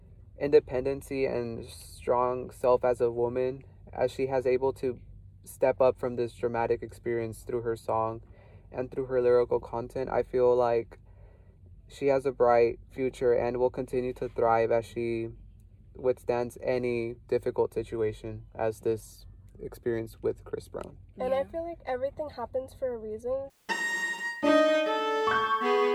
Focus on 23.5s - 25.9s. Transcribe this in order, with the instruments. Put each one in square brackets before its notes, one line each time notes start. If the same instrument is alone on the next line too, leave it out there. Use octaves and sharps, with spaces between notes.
[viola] A#5
[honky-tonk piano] D4 [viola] D#4 D#5
[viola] A4
[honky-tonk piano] C#6 G6
[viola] B3 G#4